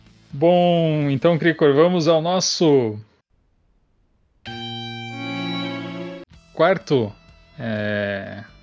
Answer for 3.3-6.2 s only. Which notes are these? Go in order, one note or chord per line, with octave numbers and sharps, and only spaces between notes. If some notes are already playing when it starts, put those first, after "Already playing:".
A#2 G5
F3 C#4 E4 C#5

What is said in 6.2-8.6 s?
quarto é,